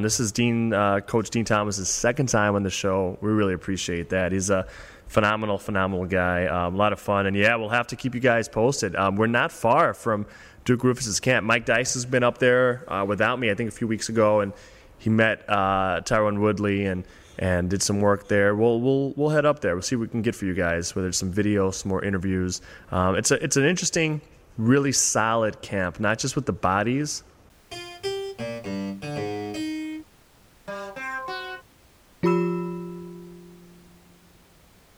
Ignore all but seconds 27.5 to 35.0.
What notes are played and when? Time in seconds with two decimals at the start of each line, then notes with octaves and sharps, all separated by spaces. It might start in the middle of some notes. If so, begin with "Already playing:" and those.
27.72 F4
28.04 G4
28.39 A#2
28.64 G2
29.02 D3
29.16 G#2
29.54 D#4
30.68 G3
30.96 C4
31.28 F#4
32.23 F3 F4 G4 B5 E6 E7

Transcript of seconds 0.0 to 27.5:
This is Din, uh, Coach Din Thomas's second time on the show. We really appreciate that. He's a phenomenal, phenomenal guy. Um, a lot of fun, and yeah, we'll have to keep you guys posted. Um, we're not far from Duke Roufus's camp. Mike Dice has been up there uh, without me, I think, a few weeks ago, and he met uh, Tyron Woodley and and did some work there. We'll we'll we'll head up there. We'll see what we can get for you guys. Whether it's some video, some more interviews. Um, it's a it's an interesting really solid camp, not just with the bodies